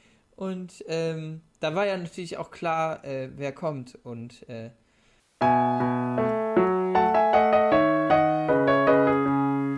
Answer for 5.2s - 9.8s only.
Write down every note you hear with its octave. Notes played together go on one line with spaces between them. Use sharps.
B2 E5 G#5
B2
A3
F#3
A3 F#5 A5
E5 G#5
A3 D#5 F#5
D#5 F#5
D#3 C#5 E5
D#3 D#5 F#5
C#3 B4 D#5
C#5 E5
C#3 B4 D#5
G#4
C#3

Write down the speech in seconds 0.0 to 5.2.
Und ähm, da war ja natürlich auch klar, äh, wer kommt. Und äh,